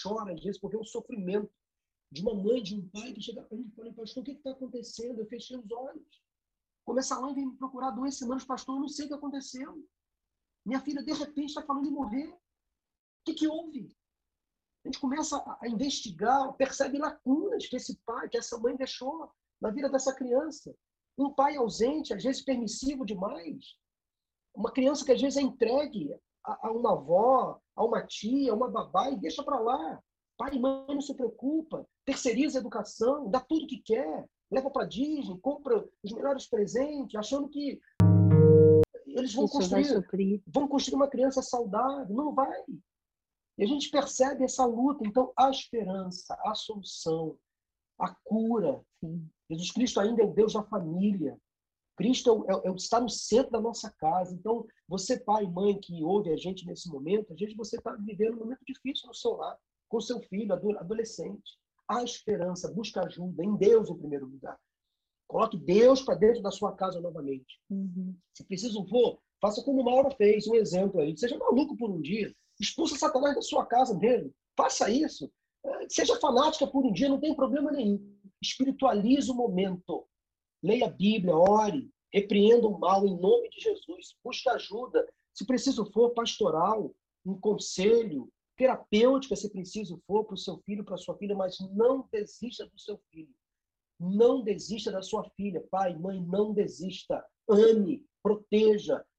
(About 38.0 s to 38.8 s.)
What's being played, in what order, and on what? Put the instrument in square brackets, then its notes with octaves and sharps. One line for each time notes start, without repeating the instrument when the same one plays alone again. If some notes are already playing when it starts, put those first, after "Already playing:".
Already playing: [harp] G#2 F3
D#3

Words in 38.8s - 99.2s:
eles vão Isso construir, vão construir uma criança saudável. Não vai. E a gente percebe essa luta. Então, a esperança, a solução, a cura. Sim. Jesus Cristo ainda é o Deus da família. Cristo é, é, é, está no centro da nossa casa. Então, você, pai e mãe, que ouve a gente nesse momento, às vezes você está vivendo um momento difícil no seu lar, com seu filho, adolescente. Há esperança, busca ajuda em Deus em primeiro lugar. Coloque Deus para dentro da sua casa novamente. Uhum. Se preciso for, faça como Maura fez, um exemplo aí. Seja maluco por um dia. Expulsa Satanás da sua casa mesmo. Faça isso. É, seja fanática por um dia, não tem problema nenhum. Espiritualize o momento. Leia a Bíblia, ore, repreenda o mal em nome de Jesus. Busque ajuda. Se preciso for, pastoral, um conselho, terapêutica, se preciso for, para o seu filho, para a sua filha, mas não desista do seu filho. Não desista da sua filha. Pai, mãe, não desista. Ame, proteja,